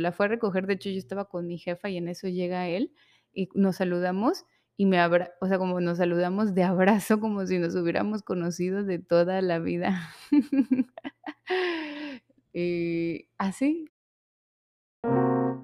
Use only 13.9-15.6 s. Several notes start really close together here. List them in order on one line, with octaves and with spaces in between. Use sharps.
A#3 C3 C4 F#4